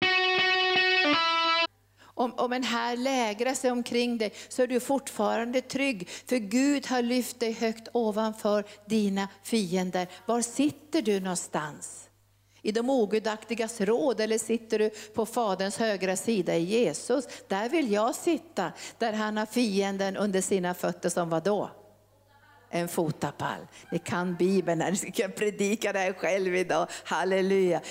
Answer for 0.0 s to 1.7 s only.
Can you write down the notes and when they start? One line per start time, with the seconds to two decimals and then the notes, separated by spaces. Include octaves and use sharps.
0.03 F#4
0.39 F#4
0.76 F#4
1.04 D4
1.13 E4